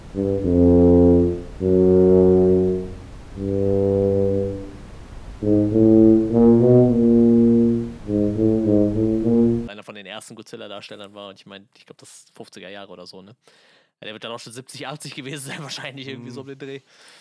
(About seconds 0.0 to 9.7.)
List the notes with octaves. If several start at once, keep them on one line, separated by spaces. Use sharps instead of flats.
G2
F2
F#2
G2
G#2
A2
A#2
B2
A#2
G#2
A2
G#2
A2
A#2